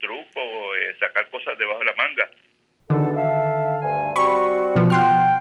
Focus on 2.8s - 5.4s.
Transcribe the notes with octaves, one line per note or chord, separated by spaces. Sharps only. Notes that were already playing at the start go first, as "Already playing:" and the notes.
E2 B2 D3 D#3 A4
A4 E5 F5
D2 G2 G#5
G3 C4 F#4 B5 C#6
B2 F3 B3
F#5 G5 C6 F6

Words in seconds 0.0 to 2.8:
trucos, eh, sacar cosas debajo de la manga.